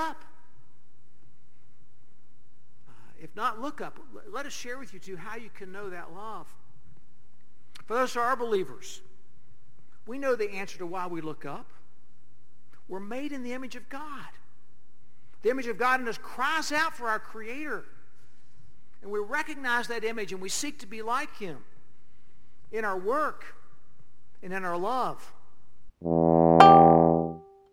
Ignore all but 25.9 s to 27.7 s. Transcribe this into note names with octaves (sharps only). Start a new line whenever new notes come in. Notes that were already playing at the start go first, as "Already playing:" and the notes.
E2
G4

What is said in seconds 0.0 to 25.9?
up? If not, look up. Let us share with you, too, how you can know that love. For those who are believers, we know the answer to why we look up. We're made in the image of God. The image of God in us cries out for our Creator. And we recognize that image and we seek to be like him in our work and in our love.